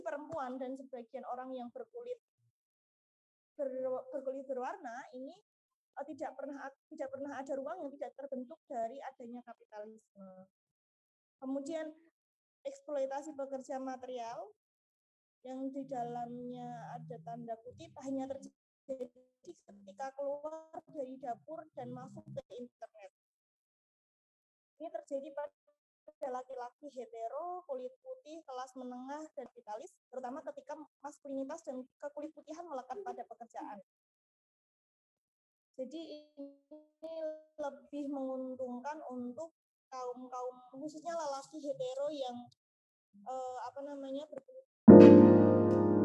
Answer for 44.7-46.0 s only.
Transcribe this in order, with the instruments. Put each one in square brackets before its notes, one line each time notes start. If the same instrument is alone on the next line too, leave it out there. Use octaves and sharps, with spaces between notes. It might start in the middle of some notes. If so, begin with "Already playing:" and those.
[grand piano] G#2 F3 A#3 D4